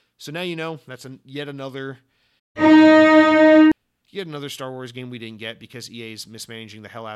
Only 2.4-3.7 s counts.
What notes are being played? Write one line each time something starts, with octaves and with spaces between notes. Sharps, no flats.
D#4